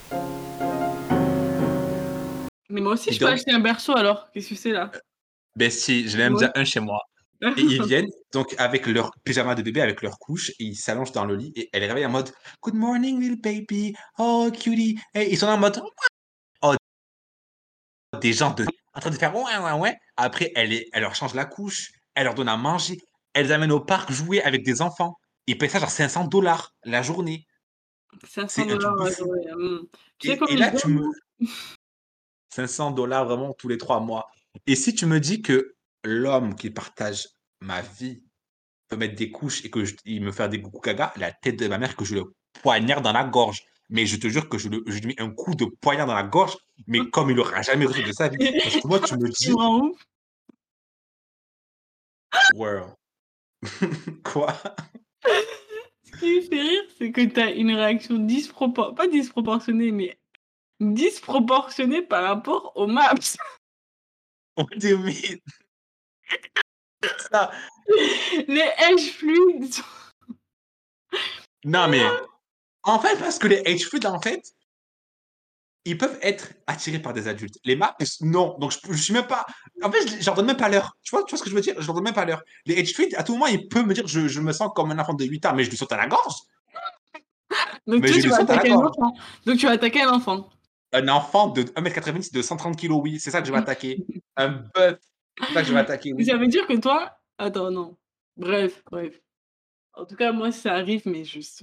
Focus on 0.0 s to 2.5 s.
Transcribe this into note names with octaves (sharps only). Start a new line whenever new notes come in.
C#3 F3 C4 F5
C#3 F3 C4 F5
D#5
F5
F2 C3 D#3 F#3 F#5
C3 D#3 F#3